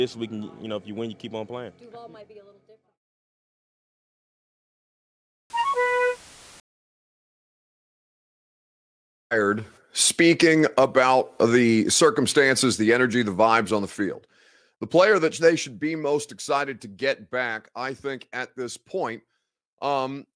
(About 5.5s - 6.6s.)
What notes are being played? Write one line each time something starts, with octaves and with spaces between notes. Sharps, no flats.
A#5
C#6
B4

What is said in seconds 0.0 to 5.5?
this week, and you know, if you win, you keep on playing. Duval might be a little different.